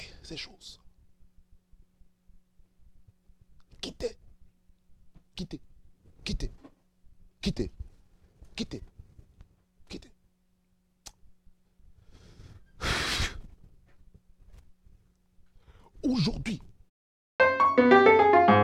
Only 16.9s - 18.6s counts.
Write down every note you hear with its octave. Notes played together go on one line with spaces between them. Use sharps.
C5
C#6
B3
G4
A4
G#4
F4
G#2